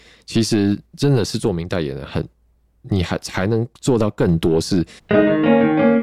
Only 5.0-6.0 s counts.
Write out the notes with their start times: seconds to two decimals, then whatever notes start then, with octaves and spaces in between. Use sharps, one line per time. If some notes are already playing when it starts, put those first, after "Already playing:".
5.11 G#3 D#4
5.27 D#3
5.44 A#3 C#4
5.61 D#3
5.77 A#3 C#4